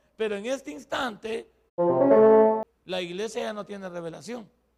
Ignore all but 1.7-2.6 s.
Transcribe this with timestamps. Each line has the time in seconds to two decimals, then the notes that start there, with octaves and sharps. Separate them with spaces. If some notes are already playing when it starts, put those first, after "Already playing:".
1.78 F3
1.89 C3
2.00 C#4
2.11 A3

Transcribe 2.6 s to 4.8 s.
la iglesia ya no tiene revelación.